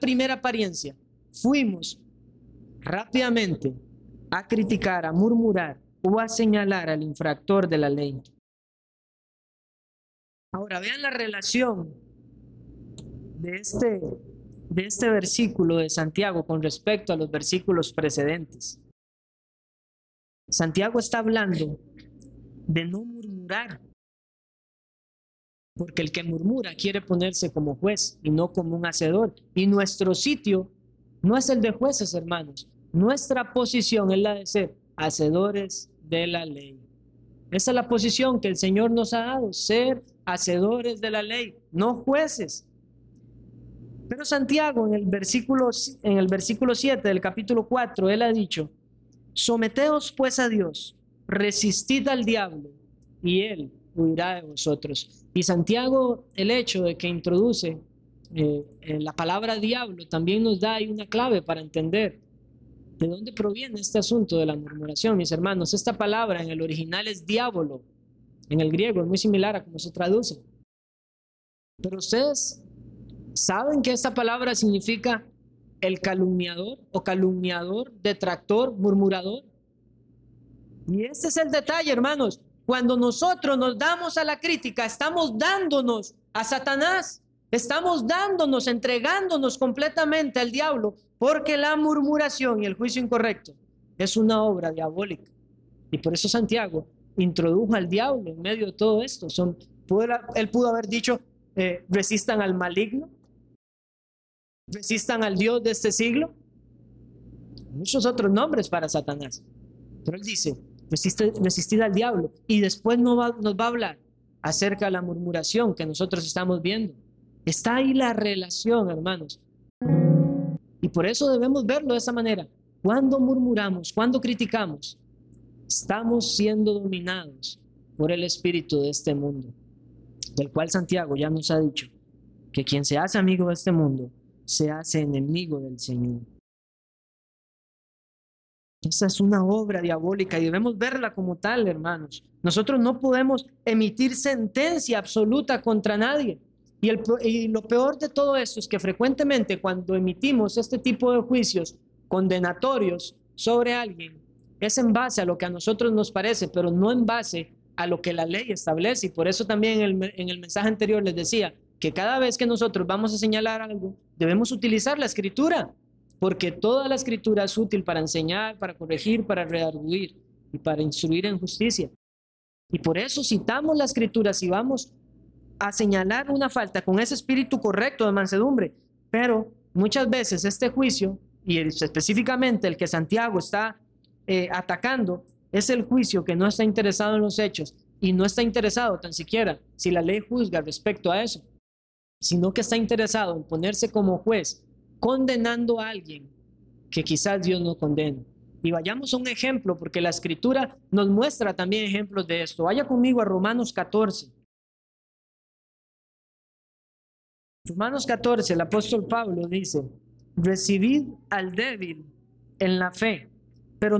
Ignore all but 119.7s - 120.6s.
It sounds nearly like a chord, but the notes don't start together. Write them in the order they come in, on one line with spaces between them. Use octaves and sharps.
B3 D#3 C#4 F3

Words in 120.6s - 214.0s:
Y por eso debemos verlo de esa manera. Cuando murmuramos, cuando criticamos, estamos siendo dominados por el espíritu de este mundo, del cual Santiago ya nos ha dicho que quien se hace amigo de este mundo se hace enemigo del Señor. Esa es una obra diabólica y debemos verla como tal, hermanos. Nosotros no podemos emitir sentencia absoluta contra nadie. Y, lo peor de todo esto es que frecuentemente cuando emitimos este tipo de juicios condenatorios sobre alguien, es en base a lo que a nosotros nos parece, pero no en base a lo que la ley establece. Y por eso también en el, en el mensaje anterior les decía que cada vez que nosotros vamos a señalar algo, debemos utilizar la escritura porque toda la escritura es útil para enseñar, para corregir, para redarguir y para instruir en justicia. Y por eso citamos la escritura si vamos a señalar una falta con ese espíritu correcto de mansedumbre. Pero muchas veces este juicio, y específicamente el que Santiago está eh, atacando, es el juicio que no está interesado en los hechos y no está interesado tan siquiera si la ley juzga respecto a eso, sino que está interesado en ponerse como juez condenando a alguien que quizás Dios no condena. Y vayamos a un ejemplo, porque la escritura nos muestra también ejemplos de esto. Vaya conmigo a Romanos 14. Romanos 14, el apóstol Pablo dice, recibid al débil en la fe, pero